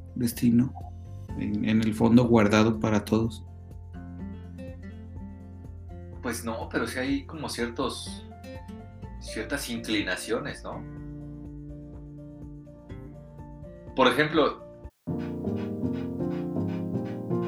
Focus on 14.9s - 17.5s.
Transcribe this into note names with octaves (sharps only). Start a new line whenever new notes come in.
F2 D3 F3 A#3
G#2 G3 A#3 D#4
F2 C3 F3 A#3
D3 F3 C4 F4
G#2 F3 C4 D#4
A#2 G3 C4 D#4
A#2 F3 A#3 F4